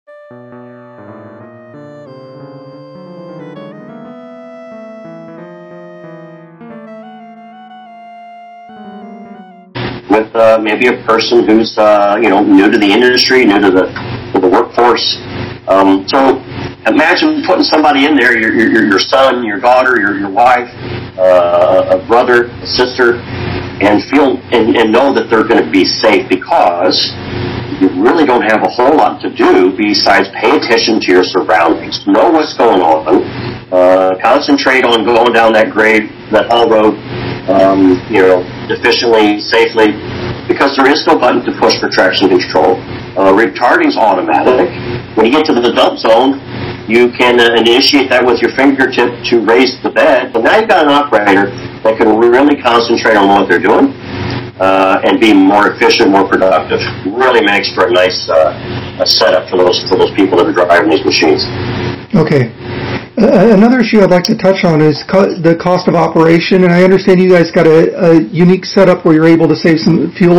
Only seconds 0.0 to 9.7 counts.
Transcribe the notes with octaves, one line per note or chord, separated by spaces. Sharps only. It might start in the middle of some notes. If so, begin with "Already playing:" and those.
D5
B2
B2
G#2
A2
A#2 D#5
D3 D5
C3 C5
D3
C#3
D3
F#3
F3
E3
D#3
D3 B4
G#3 C#5
D#5
B3
A#3 E5
B3
A3
E3
E3
F3 D#5
F3
E3
A#3
A3 D5
E5
F#5
F5
F5
F#5
F#5
F5
A3 F#5
G#3
G3
G#3
A#3 F5
G3
F#3 F#5
F5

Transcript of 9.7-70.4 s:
with uh, maybe a person who's uh, you know new to the industry, new to the to the workforce. Um, so imagine putting somebody in there, your your, your son, your daughter, your your wife, uh, a brother, a sister, and feel and, and know that they're going to be safe because you really don't have a whole lot to do besides pay attention to your surroundings, know what's going on, uh, concentrate on going down that grade, that haul road, um, you know, efficiently, safely, because there is no button to push for traction control. Uh, retarding's automatic. When you get to the dump zone, you can uh, initiate that with your fingertip to raise the bed. But now you've got an operator that can really concentrate on what they're doing uh, and be more efficient, more productive. Really makes for a nice uh, a setup for those for those people that are driving these machines. Okay. Another issue I'd like to touch on is co- the cost of operation, and I understand you guys got a, a, unique setup where you're able to save some fuel